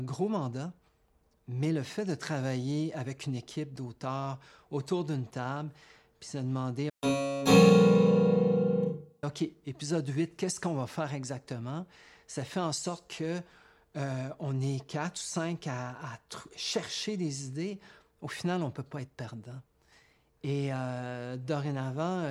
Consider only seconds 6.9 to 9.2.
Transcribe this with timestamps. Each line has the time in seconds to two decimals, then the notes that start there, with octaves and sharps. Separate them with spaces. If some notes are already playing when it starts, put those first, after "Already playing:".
7.03 C#3
7.46 G2 A#2 D3 F3 C#4 G#5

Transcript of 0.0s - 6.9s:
gros mandat. Mais le fait de travailler avec une équipe d'auteurs autour d'une table, puis se demander,